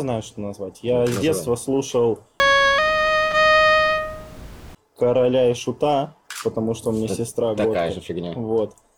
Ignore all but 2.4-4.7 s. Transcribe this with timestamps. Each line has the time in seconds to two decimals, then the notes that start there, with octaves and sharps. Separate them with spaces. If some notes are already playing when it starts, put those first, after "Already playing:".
Already playing: C#5
2.78 D#5
3.33 D#5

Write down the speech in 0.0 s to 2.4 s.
знаю, что назвать. Я с Называй. детства слушал